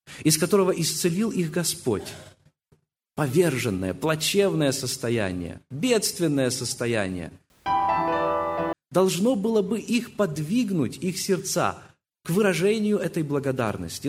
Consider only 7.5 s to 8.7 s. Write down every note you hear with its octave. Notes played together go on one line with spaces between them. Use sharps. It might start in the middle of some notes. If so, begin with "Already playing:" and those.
E2 G5 B5
E5 A5
E3
B4
D5
E2
E3 B4 E5